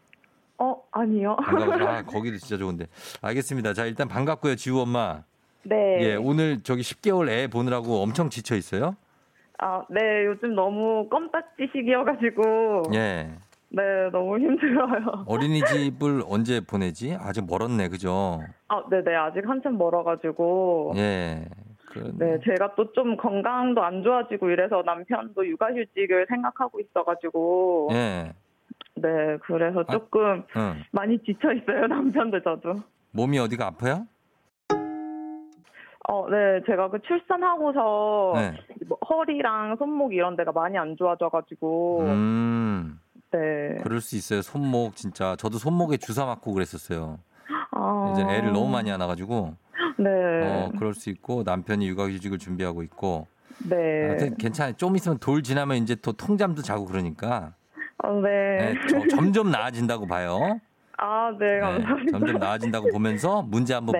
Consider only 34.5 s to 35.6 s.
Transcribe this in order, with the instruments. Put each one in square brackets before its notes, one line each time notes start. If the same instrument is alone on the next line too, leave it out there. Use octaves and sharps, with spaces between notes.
[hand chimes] D#4 F#5 [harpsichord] G#4